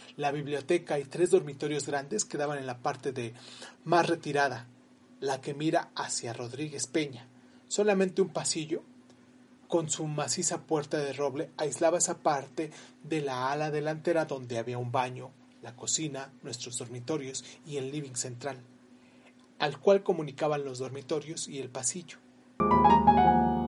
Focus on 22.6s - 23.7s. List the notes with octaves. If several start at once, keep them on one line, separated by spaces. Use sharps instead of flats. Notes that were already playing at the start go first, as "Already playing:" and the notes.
Already playing: D#2 F3 G#3 D6
D#2 B5
G#5
G#3 A#5
D#2 G#5
F#5
F3 G#5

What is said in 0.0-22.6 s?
la biblioteca y tres dormitorios grandes quedaban en la parte de más retirada, la que mira hacia Rodríguez Peña. Solamente un pasillo, con su maciza puerta de roble, aislaba esa parte de la ala delantera donde había un baño, la cocina, nuestros dormitorios y el living central, al cual comunicaban los dormitorios y el pasillo.